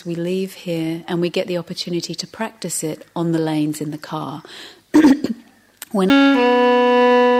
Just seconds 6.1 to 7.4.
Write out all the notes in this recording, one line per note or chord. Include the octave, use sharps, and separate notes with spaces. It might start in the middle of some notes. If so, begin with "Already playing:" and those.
Already playing: C#4
B3